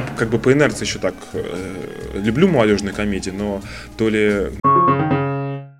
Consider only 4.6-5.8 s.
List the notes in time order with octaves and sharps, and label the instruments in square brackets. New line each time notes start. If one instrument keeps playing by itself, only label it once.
[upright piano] C#3 [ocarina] C#6
[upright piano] F3
C#3
D#3
C#3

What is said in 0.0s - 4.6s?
как бы по инерции еще так э, люблю молодежные комедии, но то ли у